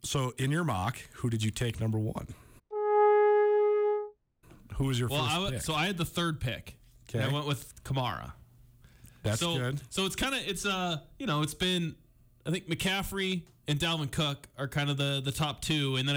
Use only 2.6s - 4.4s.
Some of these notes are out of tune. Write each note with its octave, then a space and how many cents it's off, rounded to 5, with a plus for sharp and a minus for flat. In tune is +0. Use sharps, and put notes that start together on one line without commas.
G#4 +10